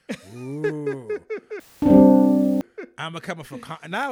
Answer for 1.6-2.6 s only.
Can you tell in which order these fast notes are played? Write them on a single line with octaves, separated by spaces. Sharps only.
D4 C4 G3